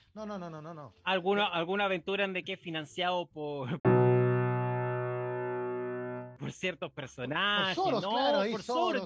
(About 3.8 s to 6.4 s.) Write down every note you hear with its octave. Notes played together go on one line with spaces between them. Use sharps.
B2 F#3